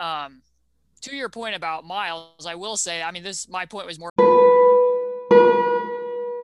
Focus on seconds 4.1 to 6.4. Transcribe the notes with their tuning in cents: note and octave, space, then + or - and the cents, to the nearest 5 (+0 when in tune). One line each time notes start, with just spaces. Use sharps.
B4 +0
B4 -35